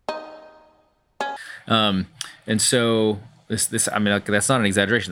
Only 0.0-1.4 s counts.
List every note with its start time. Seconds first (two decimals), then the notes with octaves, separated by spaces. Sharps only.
0.09 D#4
1.21 C#4